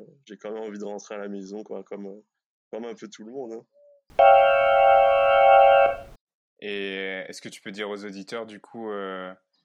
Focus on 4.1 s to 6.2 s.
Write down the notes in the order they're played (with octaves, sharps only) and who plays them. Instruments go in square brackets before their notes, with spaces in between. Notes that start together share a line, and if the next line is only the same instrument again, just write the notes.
[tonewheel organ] C#5 E5 F5 G5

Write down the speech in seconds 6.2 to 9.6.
Et est-ce que tu peux dire aux auditeurs, du coup, euh,